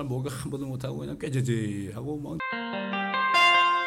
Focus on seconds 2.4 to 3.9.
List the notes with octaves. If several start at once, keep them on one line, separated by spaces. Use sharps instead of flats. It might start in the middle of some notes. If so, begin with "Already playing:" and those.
Already playing: C5
A#3
G3
G4
C5
F4 F5
C5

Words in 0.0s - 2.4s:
목욕 한 번도 못하고 그냥 꾀죄죄 하고 막